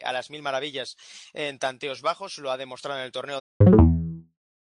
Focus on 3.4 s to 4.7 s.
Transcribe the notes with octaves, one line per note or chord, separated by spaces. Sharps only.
G#2
F#3
A2
E2